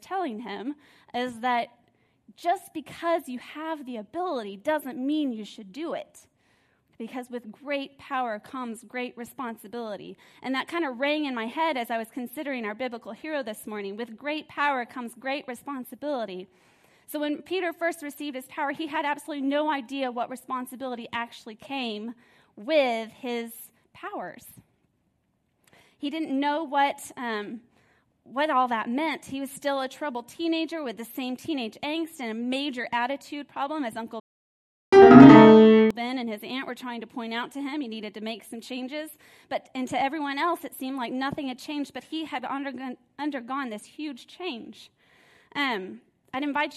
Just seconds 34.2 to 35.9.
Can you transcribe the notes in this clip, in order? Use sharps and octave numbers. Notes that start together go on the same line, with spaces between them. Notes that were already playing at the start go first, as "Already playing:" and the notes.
G4
A#3
C#3
D#4
A3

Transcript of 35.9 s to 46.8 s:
Ben and his aunt were trying to point out to him. He needed to make some changes. But, and to everyone else, it seemed like nothing had changed, but he had undergone, undergone this huge change. Um, I'd invite